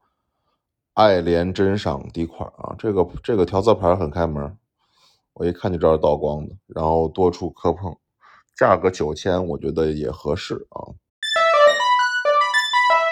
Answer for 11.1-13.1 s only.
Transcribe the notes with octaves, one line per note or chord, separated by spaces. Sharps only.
A6
E5
D5
A#6
B5
F#6
D5
B5
A6
B5
E5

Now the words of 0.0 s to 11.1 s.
爱莲珍赏底款啊，这个这个调色盘很开门，我一看就知道是道光的，然后多处磕碰，价格九千，我觉得也合适啊，